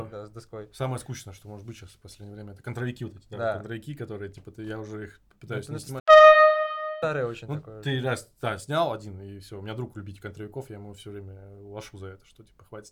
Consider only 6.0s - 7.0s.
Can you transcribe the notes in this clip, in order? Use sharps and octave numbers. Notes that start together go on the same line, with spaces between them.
D#5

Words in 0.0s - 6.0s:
да, с доской. Самое скучное, что может быть сейчас в последнее время, это контровики вот эти, да, Да. контровики, которые, типа, ты, я уже их пытаюсь Ну, не снимать.